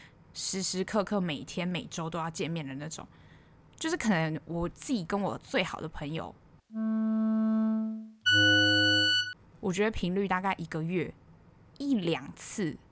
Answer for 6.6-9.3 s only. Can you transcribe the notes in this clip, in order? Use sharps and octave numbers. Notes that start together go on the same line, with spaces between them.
A3
G#2 F#6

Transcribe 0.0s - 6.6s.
时时刻刻、每天每周都要见面的那种。就是可能我自己跟我最好的朋友，